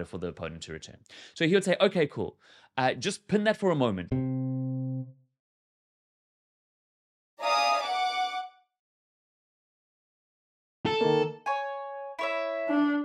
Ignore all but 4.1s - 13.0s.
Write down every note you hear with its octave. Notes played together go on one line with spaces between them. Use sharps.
C3
D5 E5 F5 G#5 A#5 D#6
F#5 D6
A4
D#3 A#3
C#5 G#5
E4 C#5 E5
D4